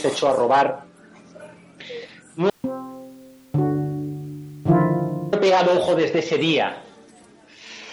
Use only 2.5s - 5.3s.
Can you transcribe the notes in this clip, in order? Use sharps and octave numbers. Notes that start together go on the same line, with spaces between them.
C4
D3 F#4
D3 D#3 F3 E4 F4